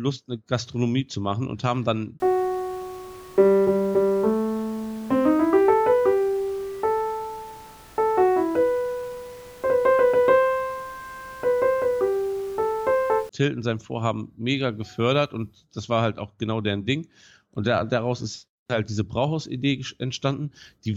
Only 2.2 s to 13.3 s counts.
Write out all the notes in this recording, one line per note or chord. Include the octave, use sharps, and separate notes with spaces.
F#4
G3
G3
G3
A3
C4
D#4
E4
G4
A4
B4
G4
A4
A4
F#4
E4
B4
C5
B4
C5
B4
B4
C5
B4
C5
B4
G4
A4
C5
A4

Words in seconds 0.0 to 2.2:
Lust, eine Gastronomie zu machen und haben dann